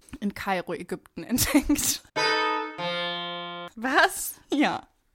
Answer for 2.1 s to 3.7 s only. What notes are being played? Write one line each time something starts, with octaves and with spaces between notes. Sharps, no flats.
D#4 A4 B4
F3